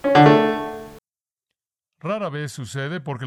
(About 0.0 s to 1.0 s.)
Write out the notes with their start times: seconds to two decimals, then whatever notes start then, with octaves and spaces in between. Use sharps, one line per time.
0.04 C#4
0.15 D3
0.26 A3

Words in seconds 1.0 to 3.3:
Rara vez sucede porque